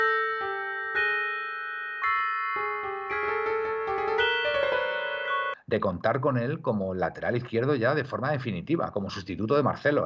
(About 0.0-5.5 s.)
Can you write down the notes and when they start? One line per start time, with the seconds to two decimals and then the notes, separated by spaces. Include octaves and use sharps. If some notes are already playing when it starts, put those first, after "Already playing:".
Already playing: A4 E6 G6 A#6
0.41 G4
0.95 G#4 F#6 A#6 D#7 G7
2.02 C#6 E6 A6 C7
2.56 G#4
2.83 G4
3.10 G#4 F6 G#6 B6 D7
3.23 G#4
3.28 A4
3.46 A4
3.65 A4
3.87 G4
3.98 G#4
4.08 A4
4.18 A#4 F#6 B6 E7 G7
4.45 D5
4.54 C#5
4.63 C5
4.72 B4
5.25 C#6 F#6 B6